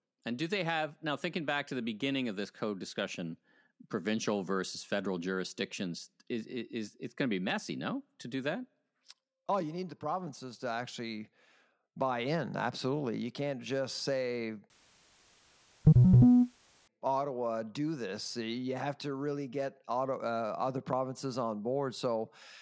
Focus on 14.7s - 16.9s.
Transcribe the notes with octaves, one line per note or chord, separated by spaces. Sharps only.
D#3
B2
F#3
B2
B3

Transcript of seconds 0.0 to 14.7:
And do they have now thinking back to the beginning of this code discussion, provincial versus federal jurisdictions is is it's going to be messy, no, to do that? Oh, you need the provinces to actually buy in. Absolutely. You can't just say,